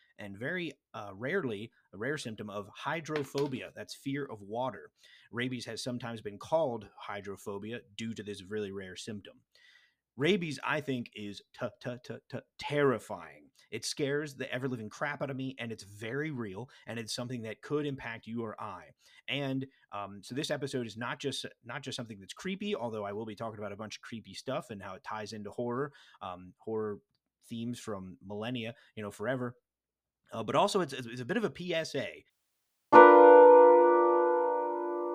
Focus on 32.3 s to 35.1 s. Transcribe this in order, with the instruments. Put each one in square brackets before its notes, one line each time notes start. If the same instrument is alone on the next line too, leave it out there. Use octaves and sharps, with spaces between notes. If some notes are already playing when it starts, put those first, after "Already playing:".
[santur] D4 F4 A#4 B4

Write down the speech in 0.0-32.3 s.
and very uh, rarely a rare symptom of hydrophobia. That's fear of water. Rabies has sometimes been called hydrophobia due to this really rare symptom. Rabies, I think, is t- t- t- terrifying. It scares the ever living crap out of me, and it's very real, and it's something that could impact you or I. And um, so, this episode is not just not just something that's creepy, although I will be talking about a bunch of creepy stuff and how it ties into horror, um, horror themes from millennia, you know, forever. Uh, but also, it's, it's a bit of a PSA